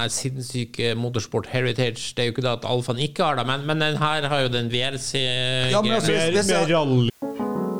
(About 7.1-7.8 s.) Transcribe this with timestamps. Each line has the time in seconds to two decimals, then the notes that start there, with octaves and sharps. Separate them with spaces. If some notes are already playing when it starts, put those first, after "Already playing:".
7.22 A3 C#4
7.39 G#3 B3
7.55 F#3 A3